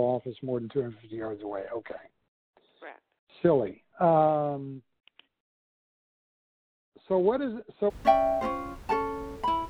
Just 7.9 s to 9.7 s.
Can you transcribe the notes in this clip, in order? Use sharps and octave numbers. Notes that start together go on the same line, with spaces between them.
C#4 D5 E5 G5
C#4 D#4 F4 C5
C#4 A4 A#4 A5
E4 B5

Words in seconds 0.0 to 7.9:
office more than 250 yards away. Okay. Correct. Silly. Um, so what is so